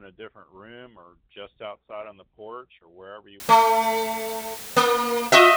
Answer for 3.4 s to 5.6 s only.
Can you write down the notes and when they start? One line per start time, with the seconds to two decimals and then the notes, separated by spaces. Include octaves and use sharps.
3.49 A3
4.76 A#3
5.32 F4 D#5 E5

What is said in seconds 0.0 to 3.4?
in a different room or just outside on the porch or wherever you